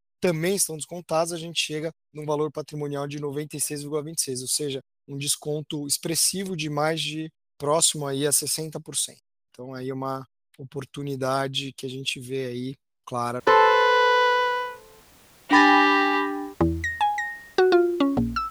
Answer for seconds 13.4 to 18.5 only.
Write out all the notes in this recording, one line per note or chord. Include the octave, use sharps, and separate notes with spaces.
A4 B4 C5
D4 G4 G5 G#5 B5 A6 A#6
E2
A#6
G#5
A#6
F#4
F4
C#4
A#1
E6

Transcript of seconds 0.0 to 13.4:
também estão descontados, a gente chega num valor patrimonial de 96,26, ou seja, um desconto expressivo de mais de próximo aí a 60%. Então aí é uma oportunidade que a gente vê aí clara